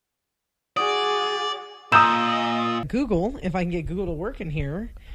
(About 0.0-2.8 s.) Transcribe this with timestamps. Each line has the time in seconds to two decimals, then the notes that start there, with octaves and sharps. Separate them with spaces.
0.77 F#4 G#4 D5 D#6
1.92 A#2 D#5 A#5 D#6 E6 G6 E7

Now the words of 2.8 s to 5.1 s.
Google, if I can get Google to work in here,